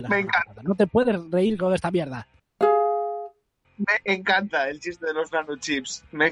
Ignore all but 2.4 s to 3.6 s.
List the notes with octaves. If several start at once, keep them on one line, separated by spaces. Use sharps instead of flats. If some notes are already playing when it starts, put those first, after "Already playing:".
G#4 F5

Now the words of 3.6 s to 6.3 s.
Me encanta el chiste de los nanochips. Me.